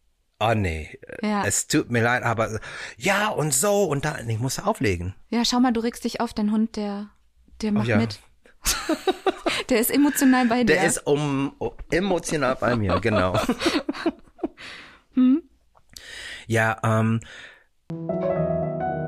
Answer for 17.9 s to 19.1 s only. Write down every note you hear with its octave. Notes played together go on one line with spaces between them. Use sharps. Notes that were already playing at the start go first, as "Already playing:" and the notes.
Already playing: E3
F#3 E5
C#5
E5
E2 D#5
E5
E2 E5
F#5
D#3